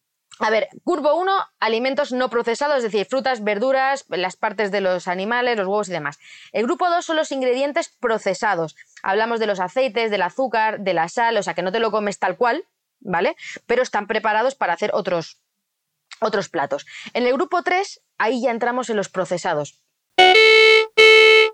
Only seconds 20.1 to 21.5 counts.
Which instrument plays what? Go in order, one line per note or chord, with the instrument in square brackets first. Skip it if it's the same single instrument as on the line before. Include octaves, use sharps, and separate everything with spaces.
[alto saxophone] F#4
A4
A4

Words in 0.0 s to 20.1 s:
a ver, curvo 1, alimentos no procesados, es decir, frutas, verduras, las partes de los animales, los huevos y demás. El grupo 2 son los ingredientes procesados. Hablamos de los aceites, del azúcar, de la sal, o sea que no te lo comes tal cual, ¿vale? Pero están preparados para hacer otros, otros platos. En el grupo 3, ahí ya entramos en los procesados.